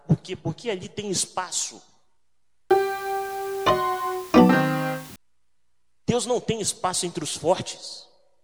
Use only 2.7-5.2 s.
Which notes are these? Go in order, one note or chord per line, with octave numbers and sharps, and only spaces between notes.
G4
F#4 D5 D#5 C6
F#3 B3 D#4 A5 D6
D#3 C4